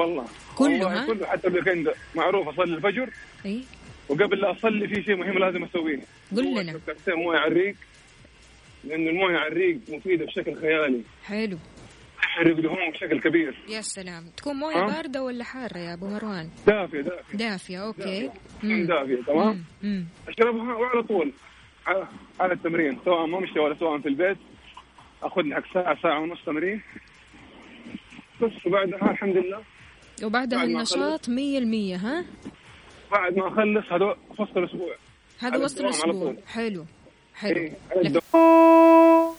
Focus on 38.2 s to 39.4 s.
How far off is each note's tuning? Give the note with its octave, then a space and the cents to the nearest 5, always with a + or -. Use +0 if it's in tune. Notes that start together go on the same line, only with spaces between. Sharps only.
E4 -5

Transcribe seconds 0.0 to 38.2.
والله. كله، والله ها؟ كله حتى ال weekend معروف أصلي الفجر. أي. وقبل لا أصلي في شيء مهم لازم أسويه. قل لنا. موية على الريق لأن الموية على الريق مفيدة بشكل خيالي. حلو. تحرق دهون بشكل كبير. يا سلام. تكون موية؟ باردة ولا حارة يا أبو مروان؟ دافية دافية. دافية okay. مم. دافية تمام. اشربها وعلى طول. على, على التمرين سواء ممشى ولا سواء في البيت. أخذ حق ساعة ساعة ونص تمرين. بس وبعدها الحمد لله. وبعدها النشاط مية المية ها؟ بعد ما أخلص هذا وسط الأسبوع. هذا وسط الأسبوع. حلو. حلو. إيه، لكن.